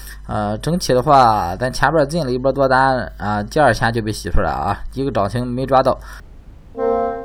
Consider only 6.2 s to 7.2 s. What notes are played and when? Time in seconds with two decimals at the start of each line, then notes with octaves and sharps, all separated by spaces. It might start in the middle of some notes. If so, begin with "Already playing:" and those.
6.77 A#3 C4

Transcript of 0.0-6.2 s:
呃，整体的话，咱前边进了一波多单啊，第二天就被洗出来啊，一个涨停没抓到。